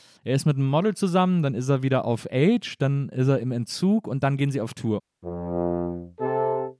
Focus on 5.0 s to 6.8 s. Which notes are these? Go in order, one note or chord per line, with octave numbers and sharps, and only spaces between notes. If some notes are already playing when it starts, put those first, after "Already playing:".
F2
C3 A4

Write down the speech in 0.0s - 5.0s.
er ist mit einem Model zusammen, dann ist er wieder auf Age, dann ist er im Entzug und dann gehen sie auf Tour.